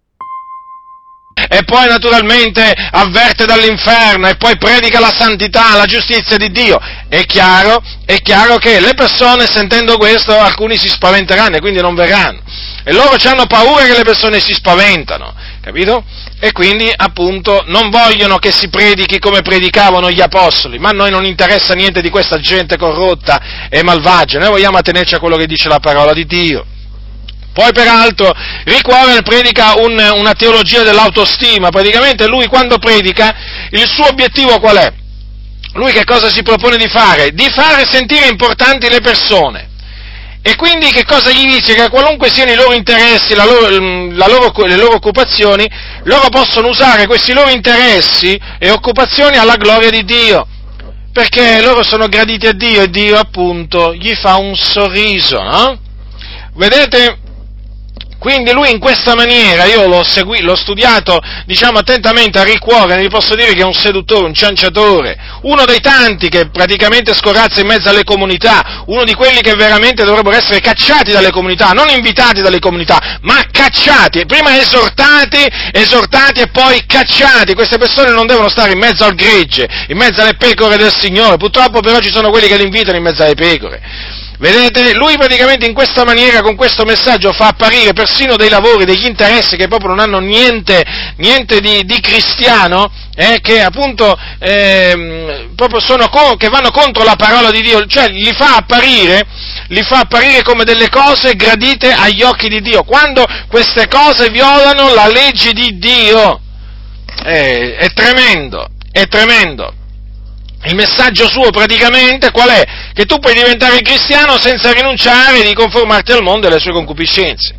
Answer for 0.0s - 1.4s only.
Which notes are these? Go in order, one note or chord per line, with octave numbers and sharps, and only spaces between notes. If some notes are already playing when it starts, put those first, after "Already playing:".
C6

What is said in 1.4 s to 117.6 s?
e poi naturalmente avverte dall'inferno e poi predica la santità, la giustizia di Dio, è chiaro, è chiaro che le persone sentendo questo alcuni si spaventeranno e quindi non verranno. E loro hanno paura che le persone si spaventano, capito? E quindi appunto non vogliono che si predichi come predicavano gli apostoli, ma a noi non interessa niente di questa gente corrotta e malvagia, noi vogliamo attenerci a quello che dice la parola di Dio. Poi peraltro Rick predica un, una teologia dell'autostima, praticamente lui quando predica il suo obiettivo qual è? lui che cosa si propone di fare? Di fare sentire importanti le persone. E quindi che cosa gli dice? Che qualunque siano i loro interessi, la loro, la loro, le loro occupazioni, loro possono usare questi loro interessi e occupazioni alla gloria di Dio. Perché loro sono graditi a Dio e Dio appunto gli fa un sorriso, no? Vedete, Quindi lui in questa maniera, io l'ho, segui, l'ho studiato, diciamo, attentamente a ricuore, vi posso dire che è un seduttore, un cianciatore, uno dei tanti che praticamente scorazza in mezzo alle comunità, uno di quelli che veramente dovrebbero essere cacciati dalle comunità, non invitati dalle comunità, ma cacciati, prima esortati, esortati e poi cacciati. Queste persone non devono stare in mezzo al gregge, in mezzo alle pecore del Signore, purtroppo però ci sono quelli che li invitano in mezzo alle pecore. Vedete, lui praticamente in questa maniera, con questo messaggio, fa apparire persino dei lavori, degli interessi che proprio non hanno niente, niente di, di, cristiano, eh, che appunto eh, sono, che vanno contro la parola di Dio, cioè li fa apparire, li fa apparire come delle cose gradite agli occhi di Dio, quando queste cose violano la legge di Dio. Eh, è tremendo, è tremendo. Il messaggio suo praticamente qual è? Che tu puoi diventare cristiano senza rinunciare di conformarti al mondo e alle sue concupiscenze,